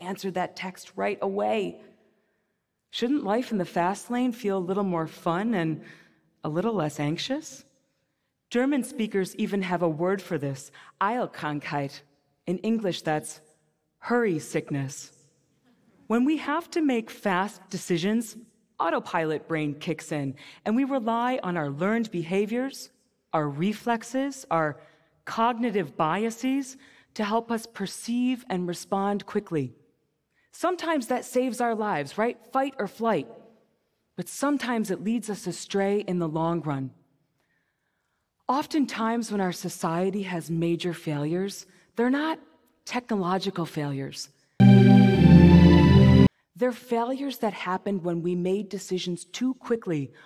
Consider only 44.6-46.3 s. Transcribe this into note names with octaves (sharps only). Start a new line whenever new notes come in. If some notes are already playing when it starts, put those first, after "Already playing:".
Already playing: B2 G3 G5
G5
E2 D3 F3 A5
B5
F2 C3 G3 B5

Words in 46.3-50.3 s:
They're failures that happened when we made decisions too quickly